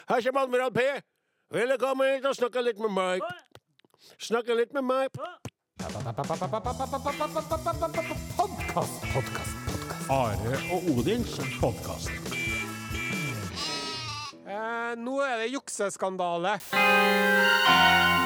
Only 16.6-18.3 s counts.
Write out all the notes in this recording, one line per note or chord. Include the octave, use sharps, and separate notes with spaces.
G3 G#4 C5
A#5 F6 F#6
F2 F5 F#5 C6